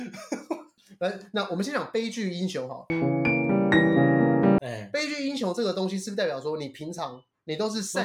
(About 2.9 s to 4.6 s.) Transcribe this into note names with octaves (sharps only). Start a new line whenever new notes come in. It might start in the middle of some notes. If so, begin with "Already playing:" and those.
Already playing: E3 C#7
C#3
A#3 D7
G3
E3 A#6
C#3
A#3
G3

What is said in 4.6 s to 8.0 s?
哎，悲剧英雄这个东西是不是代表说你平常你都是善？